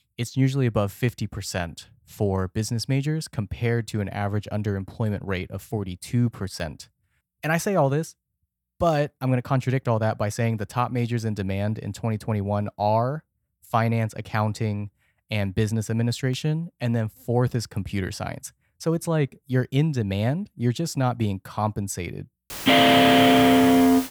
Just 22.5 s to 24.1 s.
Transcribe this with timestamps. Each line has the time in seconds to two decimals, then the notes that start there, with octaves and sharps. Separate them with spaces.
22.67 C4 A4 D5 F5